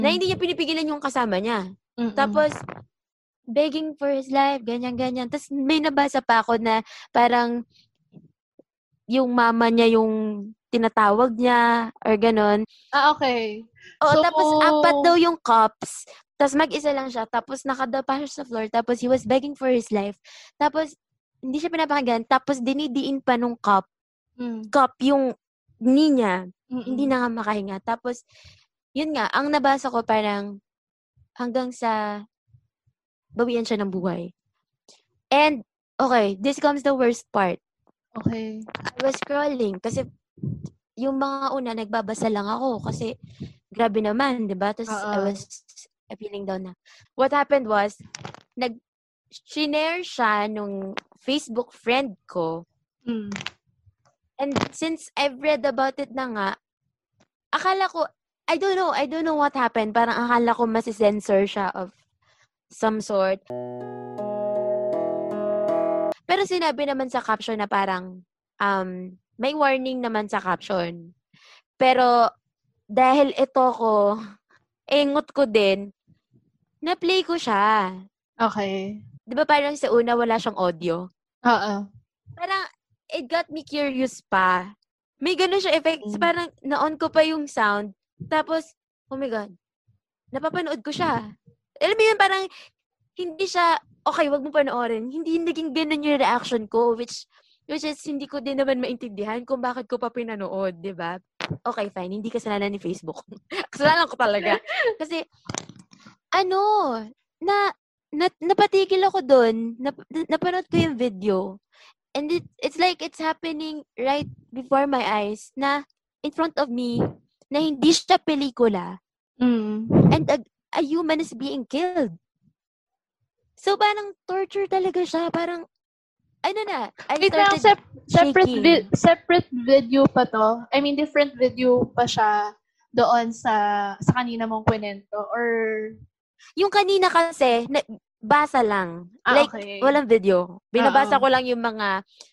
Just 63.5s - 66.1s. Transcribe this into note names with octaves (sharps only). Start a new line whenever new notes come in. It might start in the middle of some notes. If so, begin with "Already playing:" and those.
Already playing: B2
G#4
G#3
B2
E3
G#3
E3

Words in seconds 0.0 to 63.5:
Na hindi niya pinipigilan yung kasama niya. Mm-mm. Tapos, begging for his life, ganyan-ganyan. Tapos may nabasa pa ako na parang yung mama niya yung tinatawag niya or ganon. Ah, okay. Oo, So- tapos apat daw yung cops. Tapos mag-isa lang siya. Tapos nakadapa siya sa floor. Tapos he was begging for his life. Tapos hindi siya pinapakinggan. Tapos dinidiin pa nung cop. Mm. Cop yung knee niya. Mm-mm. Hindi na nga makahinga. Tapos, yun nga, ang nabasa ko parang hanggang sa bawian siya ng buhay. And, okay, this comes the worst part. Okay. I was scrolling kasi yung mga una, nagbabasa lang ako kasi grabe naman, di ba? Tapos I Oo. was feeling down na. What happened was, nag shinare siya nung Facebook friend ko. Mm. And since I've read about it na nga, akala ko, I don't know, I don't know what happened. Parang akala ko masisensor siya of some sort.